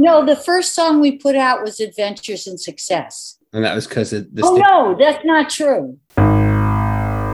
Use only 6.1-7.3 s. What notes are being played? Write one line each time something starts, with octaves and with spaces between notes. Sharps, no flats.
G#1